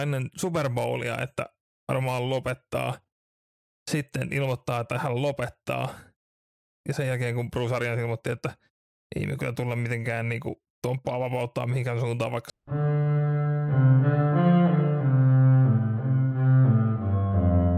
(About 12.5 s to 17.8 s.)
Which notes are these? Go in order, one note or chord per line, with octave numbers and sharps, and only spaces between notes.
D3
C3
D3
F3
D3
C3
A2
C3
C3
A2
G2
F2